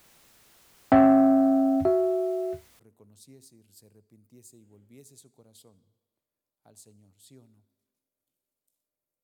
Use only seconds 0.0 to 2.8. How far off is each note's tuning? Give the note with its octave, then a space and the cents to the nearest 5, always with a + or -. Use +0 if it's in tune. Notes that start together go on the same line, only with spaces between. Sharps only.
C#4 -35 E5 +0 G5 -45
F#4 +0 E5 +0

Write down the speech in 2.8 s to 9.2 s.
reconociese y se arrepintiese y volviese su corazón al Señor, ¿sí o no?